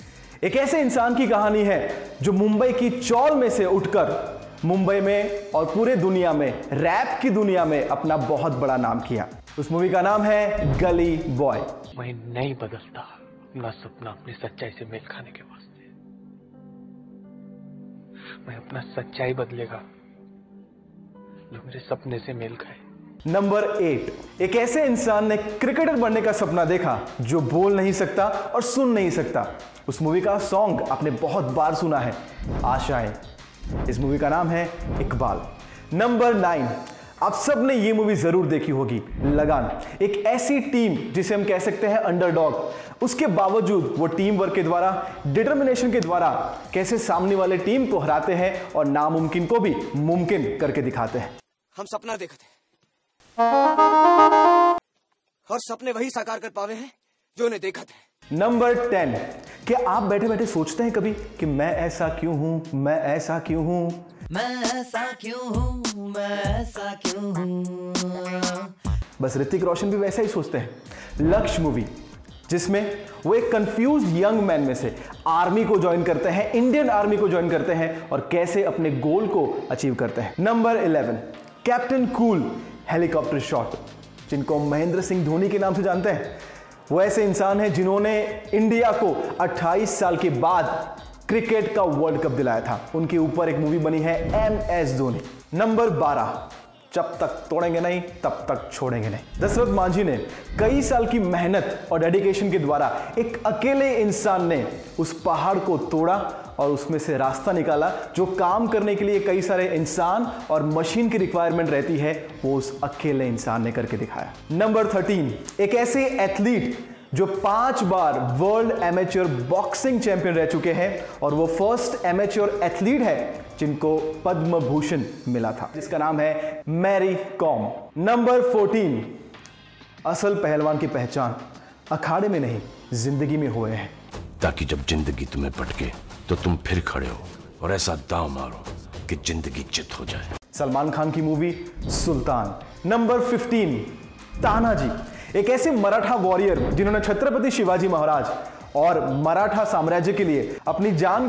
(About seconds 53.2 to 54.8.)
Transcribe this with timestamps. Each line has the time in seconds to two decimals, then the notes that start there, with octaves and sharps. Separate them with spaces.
53.39 A#3
53.51 C#4
53.64 D#4
53.78 D#4 G#4
53.91 D#4
54.04 F4
54.17 D#4 G#4
54.31 D#4 G#4
54.44 F4